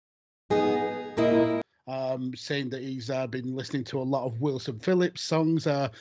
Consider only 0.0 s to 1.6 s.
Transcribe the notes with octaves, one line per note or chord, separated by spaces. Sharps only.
B3 D#4 G#4
A#2 A#3 E4 A#4 D#5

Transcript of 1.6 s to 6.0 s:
um, saying that he's uh, been listening to a lot of Wilson Phillips songs, uh,